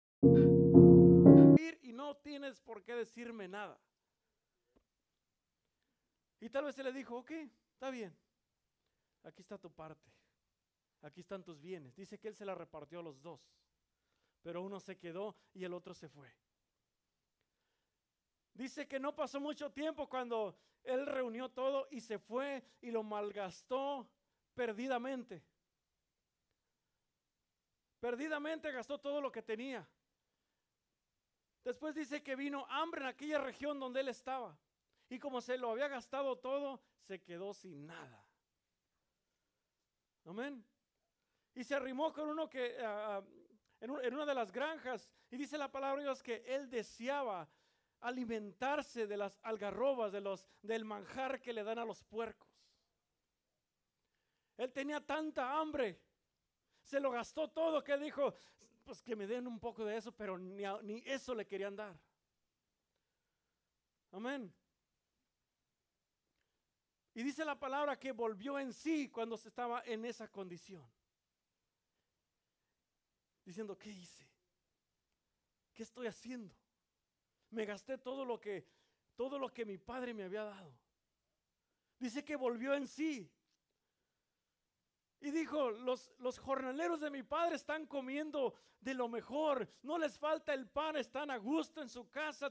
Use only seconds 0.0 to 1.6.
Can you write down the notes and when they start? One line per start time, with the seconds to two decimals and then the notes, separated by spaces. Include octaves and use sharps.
0.23 F2 C#3 F3 A#3
0.74 F2 C#3 F3 A#3
1.25 D#3 F#3 C#4 F4